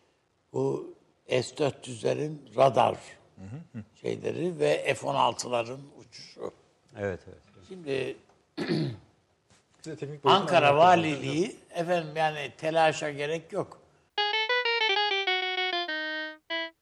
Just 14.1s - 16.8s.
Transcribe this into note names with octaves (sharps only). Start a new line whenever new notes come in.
G#4
A4
B4
A#4
A4
G4
G#4
G4
F#4
F#4
F#4
F4
D#4
E4